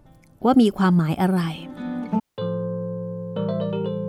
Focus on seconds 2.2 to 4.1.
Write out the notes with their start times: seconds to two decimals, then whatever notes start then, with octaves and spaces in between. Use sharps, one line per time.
2.38 A2 F3 A4 C5
3.36 A2 E3 G3 A#4 D5
3.49 C5 E5
3.60 A#4 D5
3.73 G4 A#4
3.85 A4 C5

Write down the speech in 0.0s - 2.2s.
ว่ามีความหมายอะไร